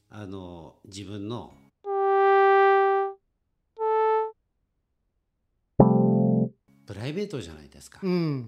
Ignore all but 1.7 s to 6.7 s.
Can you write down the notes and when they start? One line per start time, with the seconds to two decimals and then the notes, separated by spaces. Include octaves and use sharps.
1.87 G4
3.79 A4
5.79 C3 F3 G3 A3